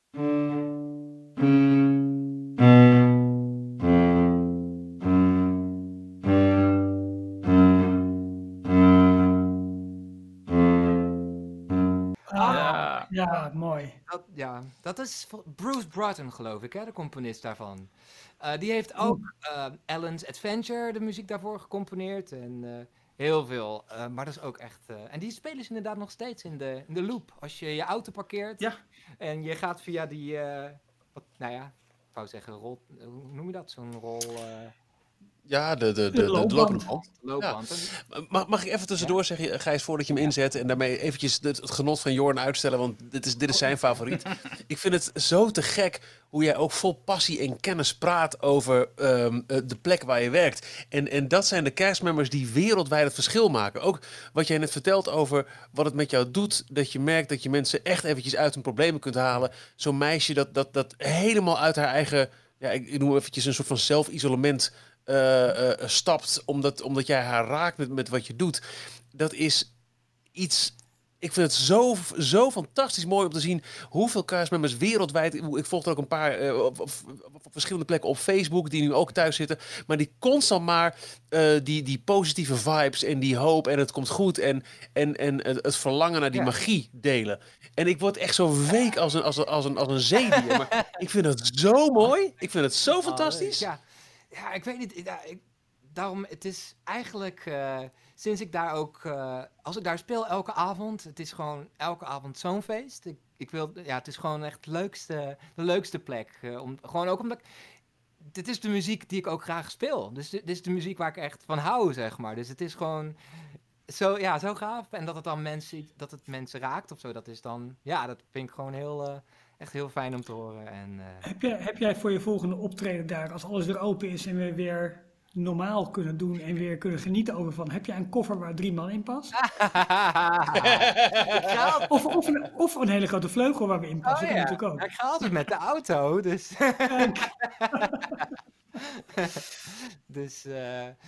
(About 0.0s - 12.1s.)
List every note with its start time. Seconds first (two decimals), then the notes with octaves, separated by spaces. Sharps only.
0.16 D3
1.38 C#3
2.59 B2
3.81 F2
5.02 F#2
6.24 G2
7.45 F#2
8.67 F#2
10.49 F2
11.70 F#2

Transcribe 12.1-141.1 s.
Ah, Ja. ja, mooi. Dat, ja, dat is Bruce Broughton, geloof ik, hè, de componist daarvan. Eh, die heeft ook eh, Alan's Adventure, de muziek daarvoor, gecomponeerd. En eh, heel veel. Eh, maar dat is ook echt... eh, en die spelen ze inderdaad nog steeds in de, in de loop. Als je je auto parkeert Ja. en je gaat via die... eh, wat, nou ja, ik wou zeggen, rol, hoe noem je dat? Zo'n rol... Ja, de, de, de, de, de loopband. lopende band. loopband. Mag, mag ik even tussendoor zeggen, Gijs, voordat je hem inzet... en daarmee eventjes het, het genot van Jorn uitstellen... want dit is, dit is zijn favoriet. ik vind het zo te gek hoe jij ook vol passie en kennis praat... over ehm, eh, de plek waar je werkt. En, en dat zijn de castmembers die wereldwijd het verschil maken. Ook wat jij net vertelt over wat het met jou doet... dat je merkt dat je mensen echt eventjes uit hun problemen kunt halen. Zo'n meisje dat, dat, dat helemaal uit haar eigen... Ja, ik, ik noem eventjes een soort van zelfisolement stapt, omdat, omdat jij haar raakt met, met wat je doet. Dat is iets. Ik vind het zo, zo fantastisch mooi om te zien hoeveel castmembers wereldwijd. Ik volg er ook een paar eh, op, op- op verschillende plekken op Facebook die nu ook thuis zitten. Maar die constant maar eh, die, die positieve vibes en die hoop en het komt goed en, en, en het, het verlangen naar die Ja. magie delen. En ik word echt zo week als een, als een, als een, als een zeedier. Maar ik vind het zo mooi. Ik vind het zo fantastisch. Ja, ja ik weet niet. Ja, ik, daarom, het is eigenlijk eh, sinds ik daar ook, eh, als ik daar speel elke avond, het is gewoon elke avond zo'n feest. Ik, ik wil, ja, het is gewoon echt leukste, de leukste plek. eh, om, gewoon ook omdat dit is de muziek die ik ook graag speel. Dus dit, is de muziek waar ik echt van hou, zeg maar. Dus het is gewoon zo, ja, zo gaaf. En dat het dan mensen, dat het mensen raakt of zo, dat is dan, ja, dat vind ik gewoon heel, echt heel fijn om te horen. En, eh, Heb jij, heb jij voor je volgende optreden daar, als alles weer open is en we weer normaal kunnen doen en weer kunnen genieten over van, heb jij een koffer waar drie man in past? ik, ga Of, of, een, of een hele grote vleugel waar we in passen, oh, ja. natuurlijk ook. Ja, ik ga altijd met de auto, dus... dus, eh,